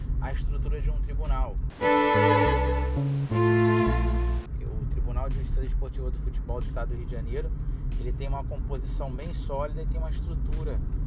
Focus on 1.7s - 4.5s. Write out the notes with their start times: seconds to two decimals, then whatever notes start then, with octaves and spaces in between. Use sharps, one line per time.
1.81 D4 A4 B4
2.15 G#2
2.46 C2
2.97 C#3
3.31 A2 A3 F4
3.86 A#1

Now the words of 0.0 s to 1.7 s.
a estrutura de um tribunal.